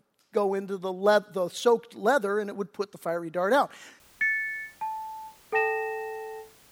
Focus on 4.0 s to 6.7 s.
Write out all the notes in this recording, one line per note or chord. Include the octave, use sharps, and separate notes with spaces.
A6 C#7
A5
A4 G5 A5 A#6 E7